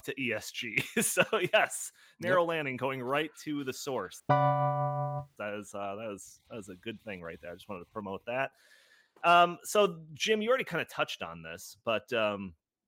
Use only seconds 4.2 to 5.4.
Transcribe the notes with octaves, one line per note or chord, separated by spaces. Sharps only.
C#3 D5 F#5 B5 D6